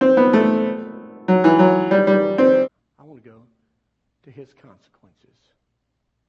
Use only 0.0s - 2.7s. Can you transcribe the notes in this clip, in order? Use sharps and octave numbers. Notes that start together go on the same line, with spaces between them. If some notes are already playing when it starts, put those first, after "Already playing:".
C4
B3
A3
F#3
E3
F#3
G3
G3
C4